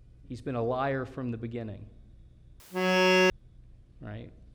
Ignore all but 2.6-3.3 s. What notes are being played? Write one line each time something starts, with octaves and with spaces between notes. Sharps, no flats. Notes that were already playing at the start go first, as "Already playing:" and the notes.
F#3